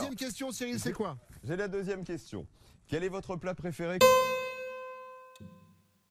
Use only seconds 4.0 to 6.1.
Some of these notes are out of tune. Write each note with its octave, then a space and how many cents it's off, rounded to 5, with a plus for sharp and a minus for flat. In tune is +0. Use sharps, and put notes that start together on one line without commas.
C5 -30